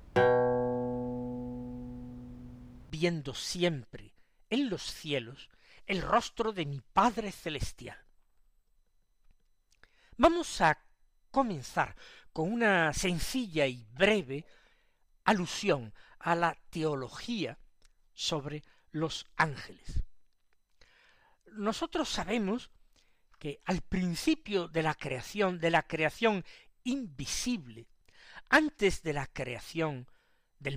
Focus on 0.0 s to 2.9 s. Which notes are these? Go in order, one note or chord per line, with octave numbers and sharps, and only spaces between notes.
B2 G5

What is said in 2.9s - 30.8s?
viendo siempre en los cielos el rostro de mi Padre Celestial. Vamos a comenzar con una sencilla y breve alusión a la teología sobre los ángeles. Nosotros sabemos que al principio de la creación, de la creación invisible, antes de la creación del